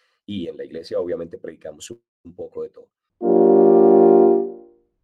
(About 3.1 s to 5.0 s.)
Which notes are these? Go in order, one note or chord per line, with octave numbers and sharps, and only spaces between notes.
F#3 A#3 D4 F4 G4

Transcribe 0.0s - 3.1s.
Y en la iglesia obviamente predicamos un poco de todo.